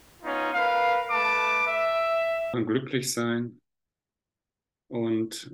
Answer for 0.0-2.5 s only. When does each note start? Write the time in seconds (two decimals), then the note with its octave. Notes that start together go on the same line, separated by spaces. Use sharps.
0.23 B3 C#4 D#4 F4
0.54 A#4 B4 F5
1.10 A3 B4 A5 D6
1.67 E5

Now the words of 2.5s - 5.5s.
in glücklich sein und